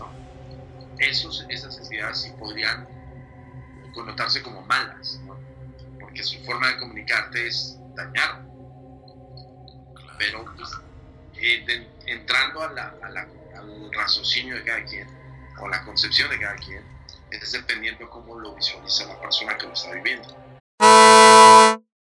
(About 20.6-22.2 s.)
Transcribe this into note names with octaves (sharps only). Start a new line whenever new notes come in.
A3 B4